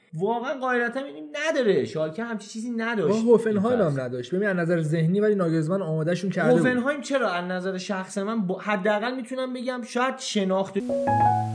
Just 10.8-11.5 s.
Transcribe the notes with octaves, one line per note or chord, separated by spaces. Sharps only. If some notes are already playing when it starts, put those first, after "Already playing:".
Already playing: B3
C#5
A2 G#5
G#5
F#5